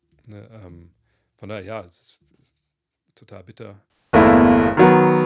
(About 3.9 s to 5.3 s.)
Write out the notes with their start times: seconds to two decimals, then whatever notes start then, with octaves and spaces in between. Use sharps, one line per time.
4.13 G1 E2 A3 A#3 E4
4.77 D#3 F#3 B3